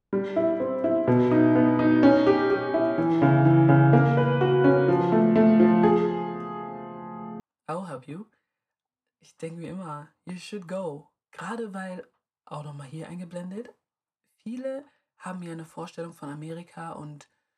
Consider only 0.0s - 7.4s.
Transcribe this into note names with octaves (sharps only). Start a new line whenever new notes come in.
G3
E4
C4
E4
B2
D#4
B3
D#4
C#4
G4
G4
E4
E3
C#3
E3
C#3
A#3
B4
F#4
C#4
F3
A3
A3
F3
G#4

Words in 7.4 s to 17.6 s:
I will help you. Ich denke wie immer, you should go. Gerade weil, auch nochmal hier eingeblendet, viele haben ja eine Vorstellung von Amerika und